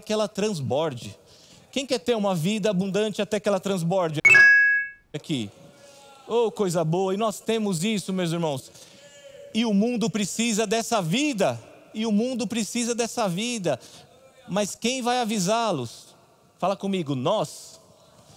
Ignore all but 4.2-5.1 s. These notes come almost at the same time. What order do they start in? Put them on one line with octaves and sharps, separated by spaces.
C#7 E7 G#6